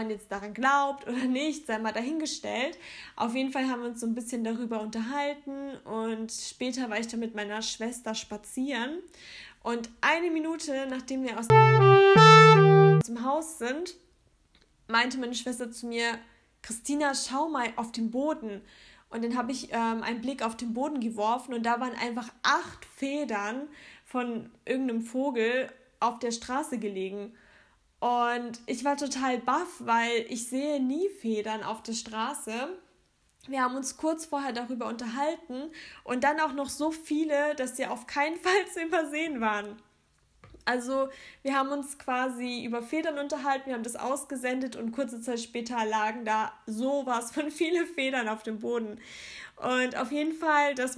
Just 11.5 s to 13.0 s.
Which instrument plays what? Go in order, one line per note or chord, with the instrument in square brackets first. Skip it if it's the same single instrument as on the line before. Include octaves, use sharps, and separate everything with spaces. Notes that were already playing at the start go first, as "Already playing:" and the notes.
Already playing: [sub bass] C3 [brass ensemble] A4
[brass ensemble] G4
[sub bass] D#3 [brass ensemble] A4
[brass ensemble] G4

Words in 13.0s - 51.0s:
dem Haus sind, meinte meine Schwester zu mir, Christina, schau mal auf den Boden. Und dann habe ich ähm, einen Blick auf den Boden geworfen und da waren einfach acht Federn von irgendeinem Vogel auf der Straße gelegen. Und ich war total baff, weil ich sehe nie Federn auf der Straße. Wir haben uns kurz vorher darüber unterhalten und dann auch noch so viele, dass sie auf keinen Fall zu übersehen waren. Also wir haben uns quasi über Federn unterhalten, wir haben das ausgesendet und kurze Zeit später lagen da sowas von viele Federn auf dem Boden. Und auf jeden Fall, das